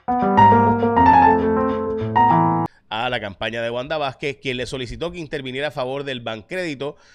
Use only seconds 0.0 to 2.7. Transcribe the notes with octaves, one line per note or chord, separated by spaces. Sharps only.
B3
G3
G#2 A#5
A#3
A#3
A#3
F2 A#5
A5
F2 G#5
A3 A5
A3
C4
C4
A3
A2
B3 A#5
E3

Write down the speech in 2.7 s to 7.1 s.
a la campaña de Wanda Vázquez, quien le solicitó que interviniera a favor del Bancrédito